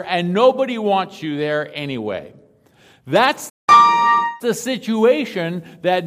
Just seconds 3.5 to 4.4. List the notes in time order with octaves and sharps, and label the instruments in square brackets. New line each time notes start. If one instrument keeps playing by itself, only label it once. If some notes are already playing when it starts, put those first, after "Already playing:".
[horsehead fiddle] A#5 [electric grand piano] D6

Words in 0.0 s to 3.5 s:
and nobody wants you there anyway. That's